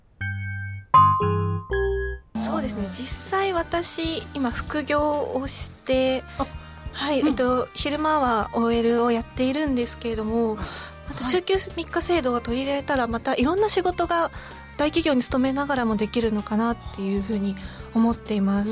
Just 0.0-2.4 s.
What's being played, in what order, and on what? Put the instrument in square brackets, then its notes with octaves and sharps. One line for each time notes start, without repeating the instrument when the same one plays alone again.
[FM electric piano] G2 G6 C#7
[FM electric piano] G2 D3 [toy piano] C6 D#6
[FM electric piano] G2 E3 G#4
B1 G4 G#6